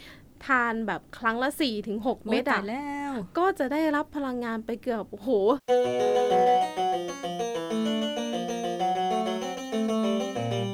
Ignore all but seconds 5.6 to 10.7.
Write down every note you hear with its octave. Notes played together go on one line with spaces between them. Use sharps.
B3
B2
G#3
B3
F#3
F#3
D#4
F#3
F3
C#4
F3
A#3
E3
A3
D4
D4
A#3
F3
A#3
F3
F#3
F#3
A3
F#3
C4
C4
A3
A3
G3
C4
A#2
G3